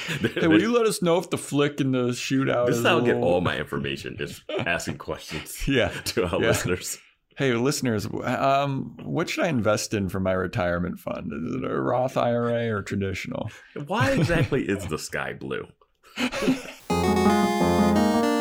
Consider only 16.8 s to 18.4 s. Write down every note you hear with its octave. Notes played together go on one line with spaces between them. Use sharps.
F2 G#4
F#4
G#3
F#4
G#3 F4
G#3
F2
G#3
A#3 D#4
A#3
D4